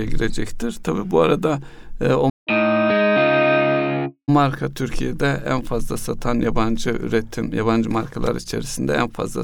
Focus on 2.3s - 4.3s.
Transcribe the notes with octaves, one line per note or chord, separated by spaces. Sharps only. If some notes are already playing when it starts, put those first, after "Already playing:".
A2 D#4
G#3
C#3 F4